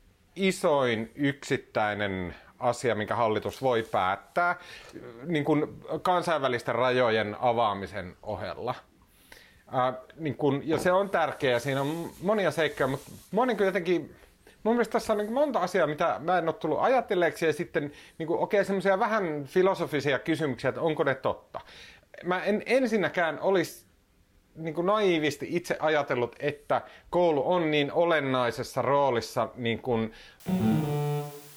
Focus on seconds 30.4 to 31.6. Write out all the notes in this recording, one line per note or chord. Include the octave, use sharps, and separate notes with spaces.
F#3
A2
D#3
D3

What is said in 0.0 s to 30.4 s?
isoin yksittäinen asia, minkä hallitus voi päättää niin kuin kansainvälisten rajojen avaamisen ohella. Ää, niin kun, ja se on tärkeää, siinä on monia seikkoja, mutta moni jotenkin, mun mielestä tässä on niin monta asiaa, mitä mä en ole tullut ajatelleeksi, ja sitten niin okei, okay, semmoisia vähän filosofisia kysymyksiä, että onko ne totta. Mä en ensinnäkään olisi niin kuin naivisti itse ajatellut, että koulu on niin olennaisessa roolissa niin kuin